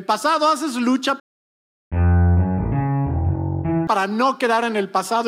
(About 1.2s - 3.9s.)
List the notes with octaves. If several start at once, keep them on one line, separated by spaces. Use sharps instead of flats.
F2
F#2
A1
C#3
E1
F#1
E3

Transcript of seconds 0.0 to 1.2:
pasado hace su lucha